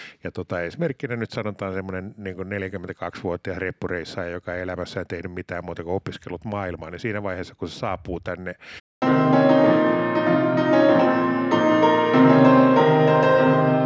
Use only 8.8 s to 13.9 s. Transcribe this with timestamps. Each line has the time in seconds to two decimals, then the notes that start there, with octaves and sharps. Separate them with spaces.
9.02 C3 D#3 C4
9.33 C#4
9.49 D#4
9.64 A#2 F3
10.15 D#4
10.26 C3 F3 F4
10.57 D#4
10.73 C#4
10.88 A#2 F3 C4
10.99 C4
11.51 A#2 F3 D#4
11.82 A#4
12.13 C3 D#3 C4
12.29 C#4
12.45 C5
12.76 C3 D#3 A#4
13.07 C5
13.23 C5
13.38 C3 D#3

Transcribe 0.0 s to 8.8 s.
Ja tota, esimerkkinä nyt sanotaan semmoinen niin kuin 42-vuotias reppureissaaja, joka ei elämässään tehnyt mitään muuta kuin opiskellut maailmaa, niin siinä vaiheessa, kun se saapuu tänne